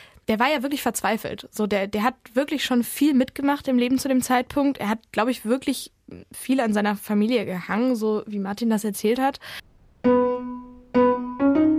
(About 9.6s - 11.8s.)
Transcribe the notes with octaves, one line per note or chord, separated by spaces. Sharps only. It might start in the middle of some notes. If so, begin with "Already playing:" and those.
B3
B3
C#4
D#4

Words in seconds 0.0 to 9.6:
der war ja wirklich verzweifelt. So, der, der hat wirklich schon viel mitgemacht im Leben zu dem Zeitpunkt. Er hat, glaube ich, wirklich viel an seiner Familie gehangen, so wie Martin das erzählt hat.